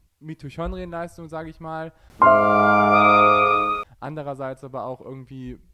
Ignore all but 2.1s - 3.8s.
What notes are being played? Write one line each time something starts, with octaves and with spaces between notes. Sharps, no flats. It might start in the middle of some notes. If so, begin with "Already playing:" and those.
G#2 A4 E5 F5 C6 D6 F6
D#6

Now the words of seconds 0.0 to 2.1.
Mitochondrienleistung, sage ich mal,